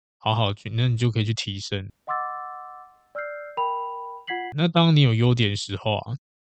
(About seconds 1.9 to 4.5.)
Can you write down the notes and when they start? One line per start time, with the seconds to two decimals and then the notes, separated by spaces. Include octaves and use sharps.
2.07 D#5 F#5 C6 D6 E6 A6
3.15 D5 E6 F6 G6 C7
3.57 A#4 G5 B5 F7
4.27 F4 F#5 G#6 B6 C7 F#7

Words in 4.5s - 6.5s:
那当你有优点的时候啊，